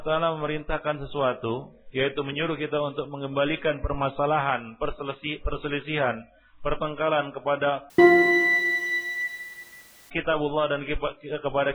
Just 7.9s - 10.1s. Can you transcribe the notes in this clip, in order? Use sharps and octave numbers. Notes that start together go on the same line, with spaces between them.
F4 B6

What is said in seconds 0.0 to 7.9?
taala memerintahkan sesuatu yaitu menyuruh kita untuk mengembalikan permasalahan, perselisihan, pertengkaran kepada